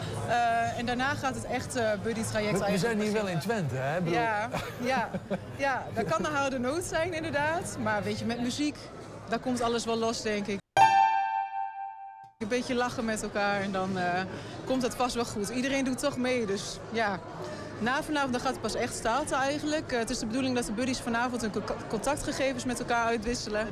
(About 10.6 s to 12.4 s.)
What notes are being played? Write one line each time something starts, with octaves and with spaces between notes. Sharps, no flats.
G5 A5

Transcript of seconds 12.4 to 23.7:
Een beetje lachen met elkaar en dan eh, komt het vast wel goed. Iedereen doet toch mee, dus ja. Na vanavond dan gaat het pas echt starten eigenlijk. Eh, het is de bedoeling dat de buddies vanavond hun co- contactgegevens met elkaar uitwisselen.